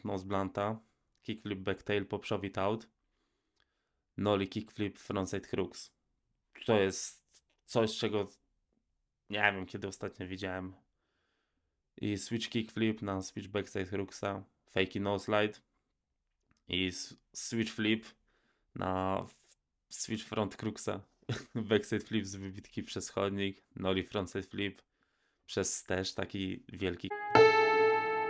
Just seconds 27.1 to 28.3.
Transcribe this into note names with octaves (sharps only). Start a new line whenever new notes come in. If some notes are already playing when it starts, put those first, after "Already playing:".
Already playing: G#4
A4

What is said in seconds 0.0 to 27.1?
nose blunta, kickflip backtail po out, nollie kickflip frontside crux. To jest coś, czego nie wiem, kiedy ostatnio widziałem. I switch kickflip na switch backside cruxa, fakey no slide i switch flip na switch front cruxa, backside flip z wybitki przez chodnik, nollie frontside flip przez też taki wielki